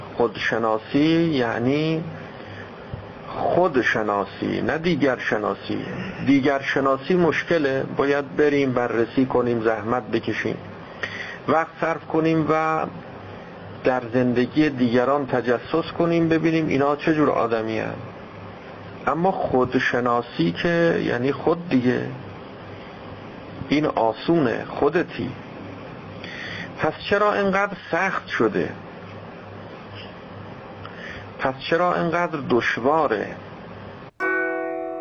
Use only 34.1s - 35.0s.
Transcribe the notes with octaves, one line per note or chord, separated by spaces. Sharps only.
E3 F#4